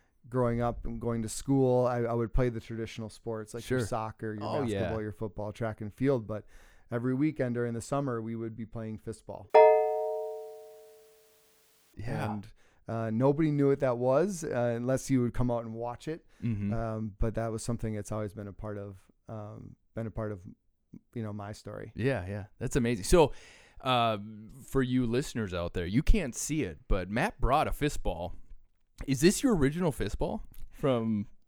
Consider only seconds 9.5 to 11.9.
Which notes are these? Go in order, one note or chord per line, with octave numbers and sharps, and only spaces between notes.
A4 D#5 F#5 A#5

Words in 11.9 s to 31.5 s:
Yeah. And uh, nobody knew what that was uh, unless you would come out and watch it. Mm-hmm. Um, but that was something that's always been a part of, um, been a part of, you know, my story. Yeah, yeah, that's amazing. So, uh, for you listeners out there, you can't see it, but Mat brought a fistball. Is this your original fistball from